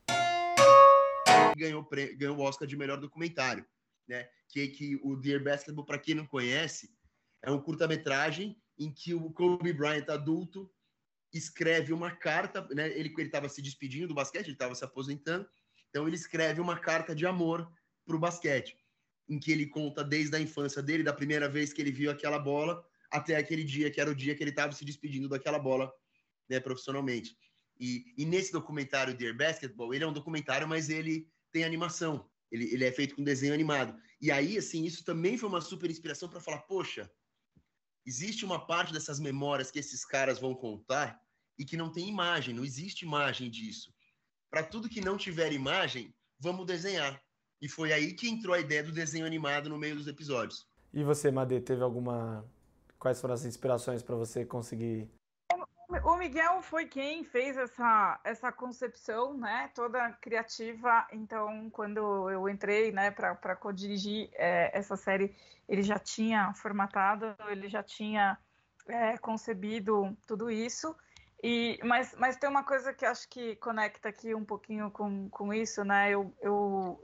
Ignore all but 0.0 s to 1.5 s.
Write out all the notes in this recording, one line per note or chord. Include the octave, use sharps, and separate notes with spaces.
F4
C#5 D#5
D#3 G#3 A3 B3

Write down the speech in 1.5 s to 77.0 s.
ganhou, ganhou o Oscar de melhor documentário né? Que, que o Dear Basketball, para quem não conhece, é um curta-metragem em que o Kobe Bryant adulto escreve uma carta, né? Ele estava se despedindo do basquete, ele estava se aposentando, então ele escreve uma carta de amor para o basquete, em que ele conta desde a infância dele, da primeira vez que ele viu aquela bola, até aquele dia que era o dia que ele estava se despedindo daquela bola, né, profissionalmente. E, e, nesse documentário Dear Basketball, ele é um documentário, mas ele tem animação. Ele, ele é feito com desenho animado. E aí, assim, isso também foi uma super inspiração para falar: poxa, existe uma parte dessas memórias que esses caras vão contar e que não tem imagem, não existe imagem disso. Para tudo que não tiver imagem, vamos desenhar. E foi aí que entrou a ideia do desenho animado no meio dos episódios. E você, Madê, teve alguma. Quais foram as inspirações para você conseguir o Miguel foi quem fez essa, essa concepção, né, toda criativa. Então, quando eu entrei, né, para co-dirigir é, essa série, ele já tinha formatado, ele já tinha é, concebido tudo isso. E, mas, mas tem uma coisa que acho que conecta aqui um pouquinho com, com isso, né? Eu, eu,